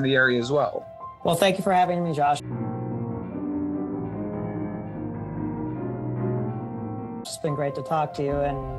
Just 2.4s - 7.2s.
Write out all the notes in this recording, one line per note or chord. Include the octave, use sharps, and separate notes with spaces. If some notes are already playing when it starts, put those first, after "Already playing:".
Already playing: B1
A2 F3 A#3
B1
A2 F3 A#3
F#2
D3 G3 B3 D4
F#2
D3 G3 B3 D4
A1
G#2 F3 G#3
A1
G#2 F3 G#3
G#1
G#2 F3 A#3
G#1
G#2 F3 A#3
B1
B2 G#3 C#4 F4
B1
B2 G#3 C#4 F4
A2
F3 A#3
A2
F3 A#3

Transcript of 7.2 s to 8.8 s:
It's been great to talk to you, and